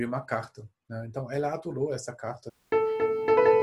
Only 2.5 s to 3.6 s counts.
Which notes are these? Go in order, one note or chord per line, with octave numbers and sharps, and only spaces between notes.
A4
A4
A4
B4
A4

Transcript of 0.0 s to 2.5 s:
uma carta né? então ela adorou essa carta